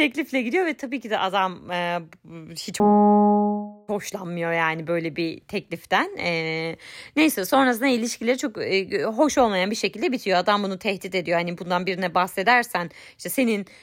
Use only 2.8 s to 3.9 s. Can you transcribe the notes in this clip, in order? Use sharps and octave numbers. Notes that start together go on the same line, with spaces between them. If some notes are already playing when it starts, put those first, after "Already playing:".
Already playing: G#3